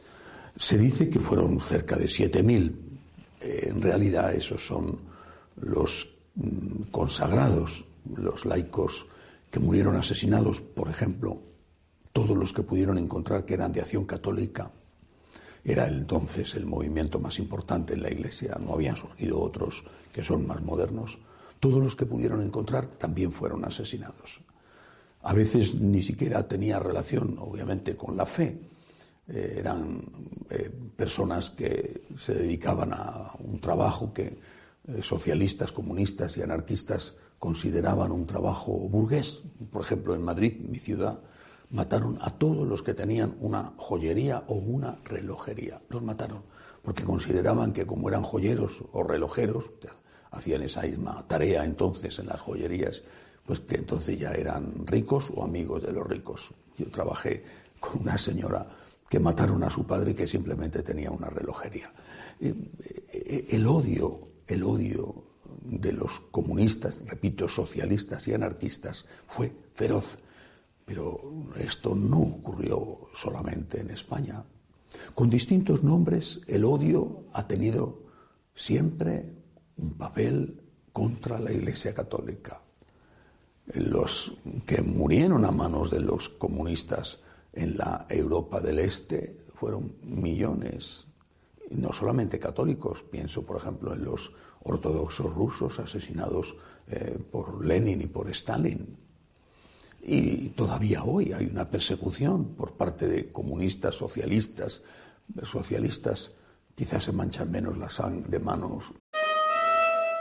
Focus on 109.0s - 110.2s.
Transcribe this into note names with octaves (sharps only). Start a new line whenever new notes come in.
D#5
E5